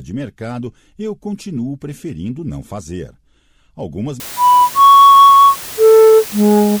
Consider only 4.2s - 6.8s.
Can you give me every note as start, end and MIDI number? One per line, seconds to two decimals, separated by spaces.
4.38 4.64 83
4.76 5.50 85
5.78 6.18 69
6.33 6.75 56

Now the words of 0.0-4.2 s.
de mercado, eu continuo preferindo não fazer. Algumas